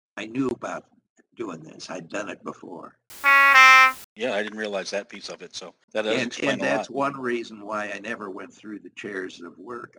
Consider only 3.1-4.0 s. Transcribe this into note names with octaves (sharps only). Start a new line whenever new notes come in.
C#4
C4